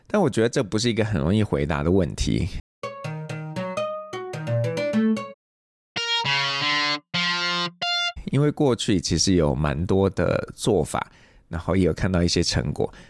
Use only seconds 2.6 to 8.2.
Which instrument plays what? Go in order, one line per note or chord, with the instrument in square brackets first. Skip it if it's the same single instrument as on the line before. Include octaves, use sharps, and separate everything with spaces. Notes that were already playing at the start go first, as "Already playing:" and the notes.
[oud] C#5
D#3
D#3
F#3
D#5
F#4
D#3
A#2
E3
D4
A3
C#5
[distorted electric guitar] A#4
C#3
D3
F3
F5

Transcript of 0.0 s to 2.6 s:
但我觉得这不是一个很容易回答的问题，